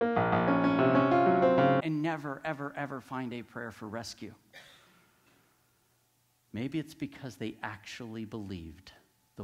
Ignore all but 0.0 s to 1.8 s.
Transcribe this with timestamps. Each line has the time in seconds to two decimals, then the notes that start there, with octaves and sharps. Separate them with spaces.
0.01 A#3
0.16 A#1
0.32 A#1
0.47 C#4
0.64 C#4
0.79 C3
0.95 C#4
1.11 F4
1.26 F#3
1.42 C4
1.58 C#3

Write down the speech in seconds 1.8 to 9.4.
and never, ever, ever find a prayer for rescue. Maybe it's because they actually believed the